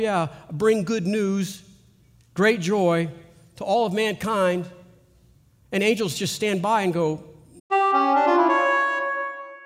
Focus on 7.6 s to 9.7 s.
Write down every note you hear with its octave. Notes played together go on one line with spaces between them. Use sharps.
G4
C#4
D4
F4
E4
C#5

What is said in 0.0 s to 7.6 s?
yeah, bring good news, great joy to all of mankind. And angels just stand by and go,